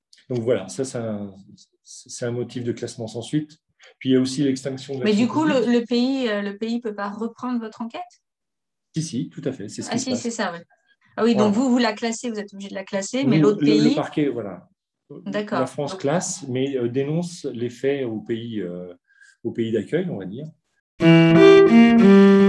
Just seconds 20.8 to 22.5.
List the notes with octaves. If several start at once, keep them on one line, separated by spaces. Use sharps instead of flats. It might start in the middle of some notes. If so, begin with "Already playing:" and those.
E3
G4
A#3
G3